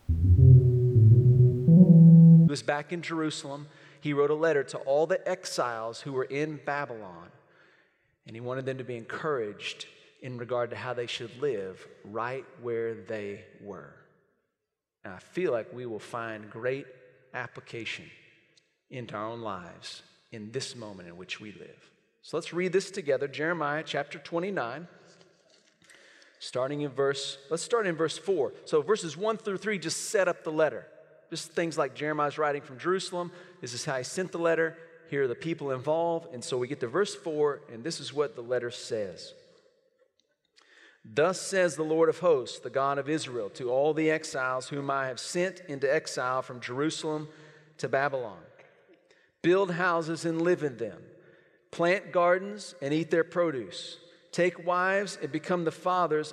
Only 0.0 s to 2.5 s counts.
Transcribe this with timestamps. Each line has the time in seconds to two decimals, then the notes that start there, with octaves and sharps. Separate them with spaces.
0.09 E2
0.24 F#2
0.38 C3
0.52 B2
0.95 A2
1.11 B2
1.25 B2
1.39 B2
1.68 E3
1.77 F#3
1.83 E3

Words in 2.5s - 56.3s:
was back in Jerusalem. he wrote a letter to all the exiles who were in Babylon, and he wanted them to be encouraged in regard to how they should live right where they were. And I feel like we will find great application into our own lives in this moment in which we live. So let's read this together Jeremiah chapter 29 starting in verse, let's start in verse 4. So verses 1 through 3 just set up the letter. Just things like Jeremiah's writing from Jerusalem. This is how he sent the letter. Here are the people involved. And so we get to verse 4, and this is what the letter says. Thus says the Lord of hosts, the God of Israel, to all the exiles whom I have sent into exile from Jerusalem to Babylon Build houses and live in them, plant gardens and eat their produce. Take wives and become the fathers